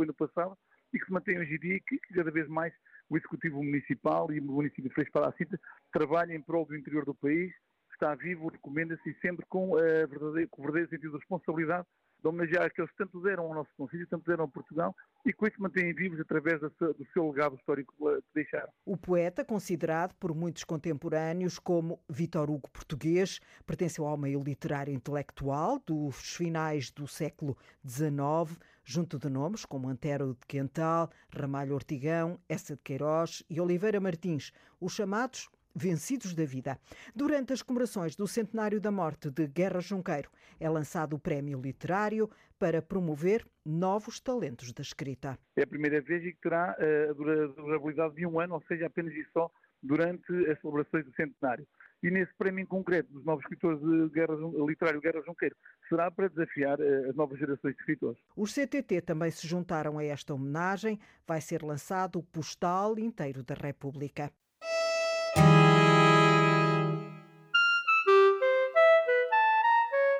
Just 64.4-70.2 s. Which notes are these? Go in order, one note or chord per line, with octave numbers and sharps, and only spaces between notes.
E5
D#3 F3 G3 E4 G#4 D#5
F6
E6
G4
C5
E5
B4
A5
A#5
C#5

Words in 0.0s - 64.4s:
no passado e que se mantém hoje em dia e que cada vez mais o Executivo Municipal e o município de Freixo para a Cinta trabalham em prol do interior do país, está vivo, recomenda-se e sempre com, a verdadeiro, com o verdadeiro sentido de responsabilidade de homenagear aqueles que tanto deram ao nosso Conselho, tanto deram a Portugal e com isso mantêm vivos através do seu legado histórico que deixaram. O poeta, considerado por muitos contemporâneos como Vitor Hugo português, pertenceu ao meio literário intelectual dos finais do século XIX, junto de nomes como Antero de Quental, Ramalho Ortigão, Essa de Queiroz e Oliveira Martins, os chamados Vencidos da Vida. Durante as comemorações do centenário da morte de Guerra Junqueiro, é lançado o Prémio Literário para promover novos talentos da escrita. É a primeira vez e que terá eh, a durabilidade de um ano, ou seja, apenas e só durante as celebrações do centenário. E nesse prémio em concreto dos novos escritores de Guerra, literário Guerra Junqueiro será para desafiar eh, as novas gerações de escritores. Os CTT também se juntaram a esta homenagem. Vai ser lançado o postal inteiro da República.